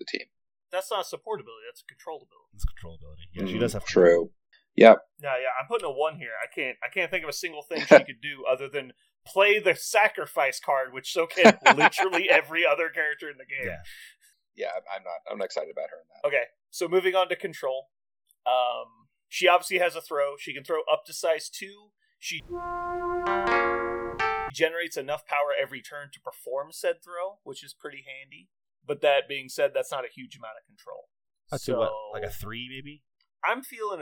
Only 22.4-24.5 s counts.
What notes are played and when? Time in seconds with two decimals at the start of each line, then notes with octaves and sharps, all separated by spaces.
22.49 F4
23.27 G3
23.47 A#3 C#4
24.19 G4 A4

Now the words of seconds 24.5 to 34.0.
generates enough power every turn to perform said throw, which is pretty handy. But that being said, that's not a huge amount of control. That's so, what, like a three, maybe. I'm feeling